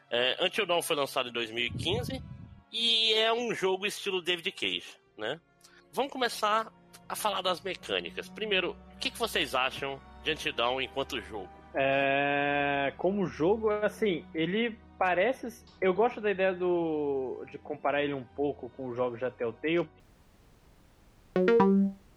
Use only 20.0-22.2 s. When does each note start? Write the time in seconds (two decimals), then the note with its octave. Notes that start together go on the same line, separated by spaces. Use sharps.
21.36 F#3
21.48 A#3
21.60 G3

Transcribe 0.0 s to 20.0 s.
É, Until Dawn foi lançado em 2015 e é um jogo estilo David Cage. Né? Vamos começar a falar das mecânicas. Primeiro, o que, que vocês acham de Until Dawn enquanto jogo? É, como jogo, assim, ele parece. Eu gosto da ideia do de comparar ele um pouco com os jogos da Telltale,